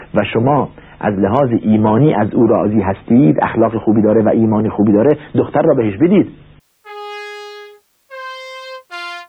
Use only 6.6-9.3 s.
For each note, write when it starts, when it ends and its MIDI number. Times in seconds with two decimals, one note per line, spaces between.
6.86 7.74 68
8.11 8.75 72
8.91 9.20 65